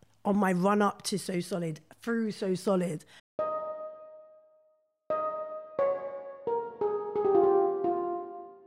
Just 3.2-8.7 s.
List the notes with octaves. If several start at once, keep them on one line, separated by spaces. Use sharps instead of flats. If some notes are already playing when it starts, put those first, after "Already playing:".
D#5
D#5
C#5
A#4
G#4
G#4
G4
F4
G4
F4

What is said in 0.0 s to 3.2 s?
on my run up to So Solid, through So Solid,